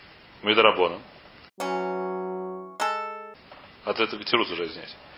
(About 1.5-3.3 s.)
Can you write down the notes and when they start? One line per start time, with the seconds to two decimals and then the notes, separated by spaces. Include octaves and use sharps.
1.60 E3 F#3 C#4
2.80 G#3 A4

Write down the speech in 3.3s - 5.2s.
А то это тирус уже здесь.